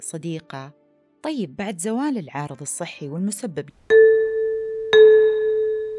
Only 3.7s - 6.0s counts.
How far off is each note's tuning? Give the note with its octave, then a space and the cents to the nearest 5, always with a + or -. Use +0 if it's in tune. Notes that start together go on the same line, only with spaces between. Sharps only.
A4 +10
A4 -25